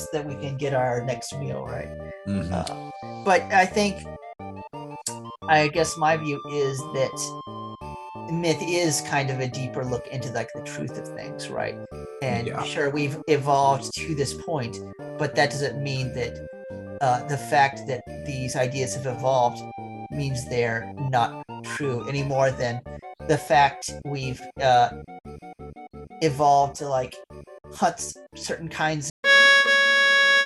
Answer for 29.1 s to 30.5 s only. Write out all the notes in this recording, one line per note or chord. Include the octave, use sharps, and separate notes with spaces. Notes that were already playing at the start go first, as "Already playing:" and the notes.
C#5
C#5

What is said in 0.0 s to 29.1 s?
so that we can get our next meal right. Mhm. Uh, but I think, I guess my view is that myth is kind of a deeper look into like the truth of things, right? And Yeah. sure, we've evolved to this point, but that doesn't mean that uh, the fact that these ideas have evolved means they're not true any more than the fact we've uh, evolved to like hunt s- certain kinds